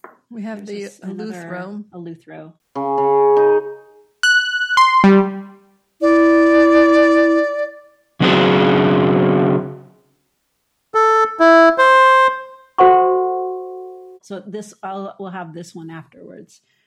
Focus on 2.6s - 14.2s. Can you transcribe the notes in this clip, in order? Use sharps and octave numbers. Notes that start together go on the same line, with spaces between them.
C#3
C#3
D#4
F#6
C6
G3
E4 D5
C#3 F#3 C4 D4 F#4 G#4
A4
E4
C5
F#4 A4 C5 F#5 C6 C#6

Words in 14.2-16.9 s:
So this, I'll we'll have this one afterwards